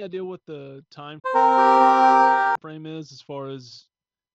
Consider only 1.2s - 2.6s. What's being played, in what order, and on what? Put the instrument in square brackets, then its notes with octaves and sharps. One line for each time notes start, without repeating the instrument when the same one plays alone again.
[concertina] C5
C4 A#4
G4
C4
G4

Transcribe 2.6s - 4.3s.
frame is as far as